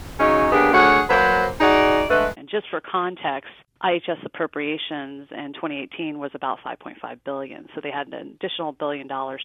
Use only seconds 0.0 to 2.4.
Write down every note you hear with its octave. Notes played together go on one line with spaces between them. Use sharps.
C#3 F#3 C#4 D#4
C#3 A#3 B3 D4 G4
D2 G#4 C#5 F#5
F#3 A#3 B4 C5
D#4 F#4 G#4 D5
D3 G#3 A3 B4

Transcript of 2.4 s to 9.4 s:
And just for context, IHS appropriations in 2018 was about 5.5 billion, so they had an additional billion dollars